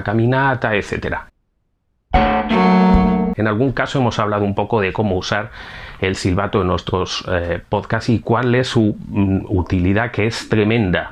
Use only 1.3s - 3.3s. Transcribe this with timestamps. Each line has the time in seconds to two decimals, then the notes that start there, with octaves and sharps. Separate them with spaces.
2.14 A3 D4 C#5 F#5
2.50 F#3 A3 A#3
2.94 D4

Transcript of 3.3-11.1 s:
En algún caso hemos hablado un poco de cómo usar el silbato en nuestros eh, podcasts y cuál es su mm, utilidad que es tremenda.